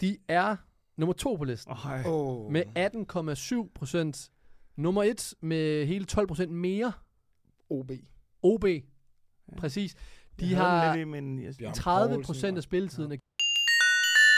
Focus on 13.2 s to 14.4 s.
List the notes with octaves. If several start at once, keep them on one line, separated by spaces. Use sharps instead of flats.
F7
F7
A#6
F#6
F#7
A6